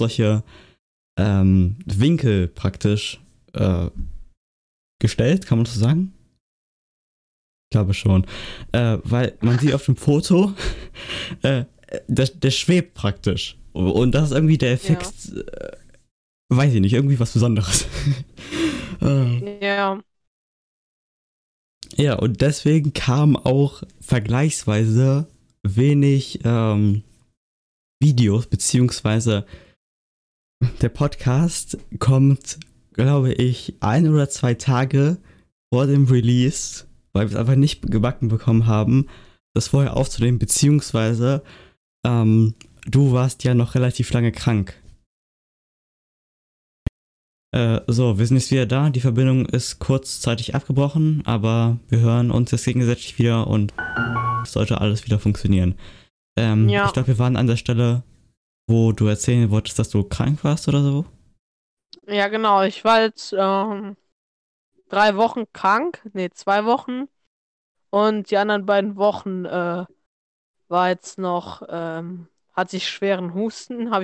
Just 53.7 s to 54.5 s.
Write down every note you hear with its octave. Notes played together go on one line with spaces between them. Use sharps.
F#6
A#2 F6
C#6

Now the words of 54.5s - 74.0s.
sollte alles wieder funktionieren. Ähm, Ja. Ich glaube, wir waren an der Stelle, wo du erzählen wolltest, dass du krank warst oder so. ja, genau. Ich war jetzt ähm, drei Wochen krank. Nee, zwei Wochen. Und die anderen beiden Wochen äh, war jetzt noch, ähm, hatte ich schweren Husten. Habe